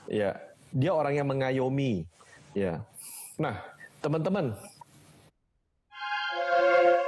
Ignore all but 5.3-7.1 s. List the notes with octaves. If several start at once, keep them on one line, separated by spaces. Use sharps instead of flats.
G#5 C6 F6 G6
F4 C5 C#5 F5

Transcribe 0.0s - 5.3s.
Ya, dia orang yang mengayomi. Ya. Nah, teman-teman,